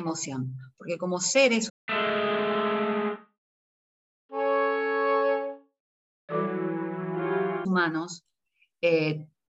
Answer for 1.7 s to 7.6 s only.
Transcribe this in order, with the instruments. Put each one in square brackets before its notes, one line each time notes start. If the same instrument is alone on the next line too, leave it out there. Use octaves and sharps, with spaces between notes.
[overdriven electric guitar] G#3 A3
[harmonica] C#4 A4 C#5
[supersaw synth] E3 F#3 [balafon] G3 A4 D5
[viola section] F4 G4 C#5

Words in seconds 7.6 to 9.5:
humanos eh,